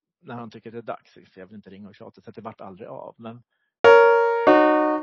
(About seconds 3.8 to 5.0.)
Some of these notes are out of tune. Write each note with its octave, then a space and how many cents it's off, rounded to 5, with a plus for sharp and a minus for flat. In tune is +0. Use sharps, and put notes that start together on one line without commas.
A#4 +0 C#5 +15
D#4 -30 F#4 +0 C#5 -35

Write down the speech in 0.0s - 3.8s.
när han tycker det är dags. Jag vill inte ringa och tjata så det vart aldrig av. Men